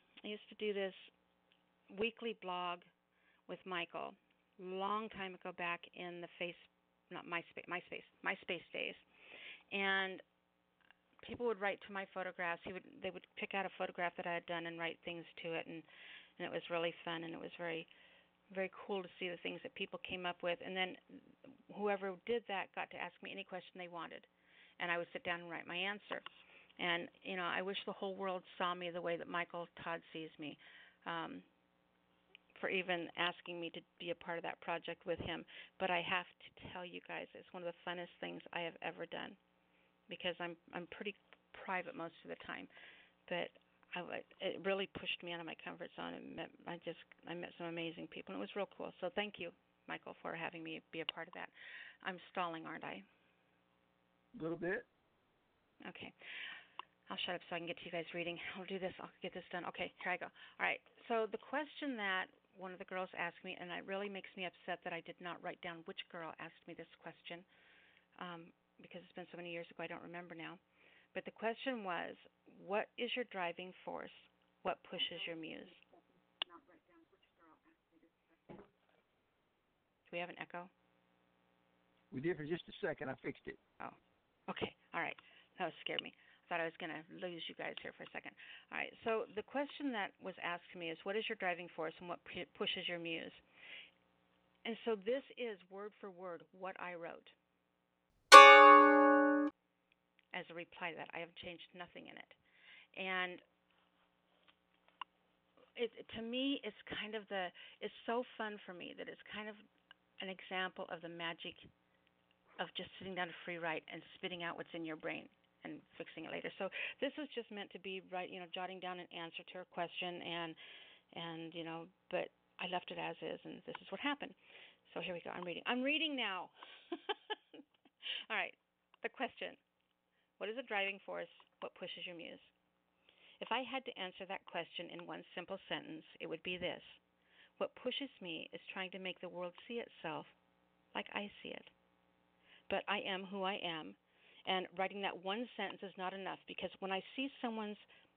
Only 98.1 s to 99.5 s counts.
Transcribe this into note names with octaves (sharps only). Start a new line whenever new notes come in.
D4 G#4 C#5 D6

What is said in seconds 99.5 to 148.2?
as a reply to that. I have changed nothing in it. And it to me it's kind of the it's so fun for me that it's kind of an example of the magic of just sitting down to free write and spitting out what's in your brain and fixing it later. So this was just meant to be right, you know, jotting down an answer to her question and and you know, but I left it as is and this is what happened. So here we go. I'm reading. I'm reading now. All right. The question. What is a driving force? What pushes your muse? If I had to answer that question in one simple sentence, it would be this What pushes me is trying to make the world see itself like I see it. But I am who I am, and writing that one sentence is not enough because when I see someone's